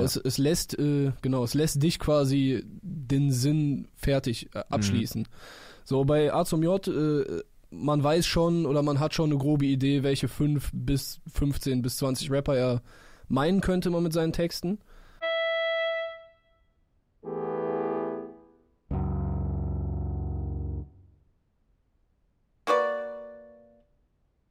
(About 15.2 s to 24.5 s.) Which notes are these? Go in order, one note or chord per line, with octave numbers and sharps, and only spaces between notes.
E5
E2 E3 A3 B3 G4 G#4
C#2 F#2
A#3 F#4 B4 D5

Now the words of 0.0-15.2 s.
es, es lässt, äh, genau, es lässt dich quasi den Sinn fertig äh, abschließen. So, bei A zum J, äh, man weiß schon oder man hat schon eine grobe Idee, welche 5 bis 15 bis 20 Rapper er meinen könnte man mit seinen Texten.